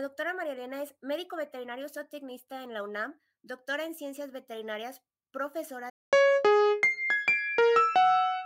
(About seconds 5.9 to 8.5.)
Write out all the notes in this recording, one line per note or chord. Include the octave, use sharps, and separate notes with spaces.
C#5
G#4
C7
G#6
D7
A#4
E6
F#5